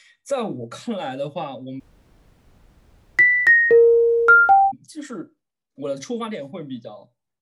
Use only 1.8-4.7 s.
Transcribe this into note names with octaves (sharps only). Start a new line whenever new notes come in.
B6
A#6
A#4
F6
G5